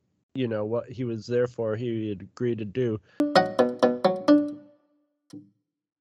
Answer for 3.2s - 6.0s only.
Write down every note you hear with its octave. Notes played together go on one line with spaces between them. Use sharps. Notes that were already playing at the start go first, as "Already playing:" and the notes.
Already playing: D4
F#3 D#5 F#5
B2
B2
F#3
D4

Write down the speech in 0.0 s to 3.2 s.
you know, what he was there for. He had agreed to do.